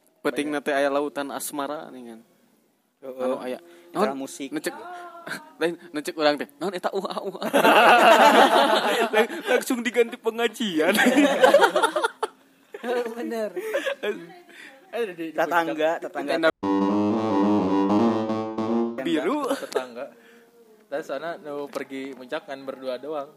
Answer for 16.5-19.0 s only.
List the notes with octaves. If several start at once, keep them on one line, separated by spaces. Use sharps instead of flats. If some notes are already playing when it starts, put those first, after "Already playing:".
G2
G2
G#2
A#2
A2
G2
G#2
F#2
G2
G#2
A#2
A2
A2
A2
A#2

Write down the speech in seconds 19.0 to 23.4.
biru tetangga. Dan sana nu pergi muncak kan berdua doang.